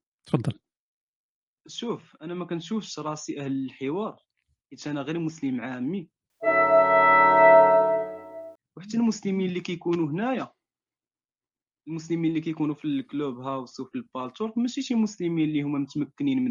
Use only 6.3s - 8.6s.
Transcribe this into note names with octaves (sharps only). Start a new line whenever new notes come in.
F#2 D3 D#4 E5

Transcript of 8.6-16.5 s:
وحتى المسلمين اللي كيكونوا هنايا. المسلمين اللي كيكونوا في الكلوب هاوس وفي البالتورك ماشي شي مسلمين اللي هما متمكنين من